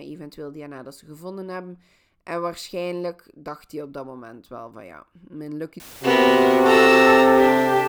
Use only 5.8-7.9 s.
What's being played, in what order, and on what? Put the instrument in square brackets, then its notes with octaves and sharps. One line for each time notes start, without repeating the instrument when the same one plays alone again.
[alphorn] C3 [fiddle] B3 A#4 [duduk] F#4
[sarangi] A4 [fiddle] A#5 E6
[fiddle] D4 [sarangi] G4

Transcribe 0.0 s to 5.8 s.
eventueel DNA dat ze gevonden hebben. En waarschijnlijk dacht hij op dat moment wel van ja, mijn lucky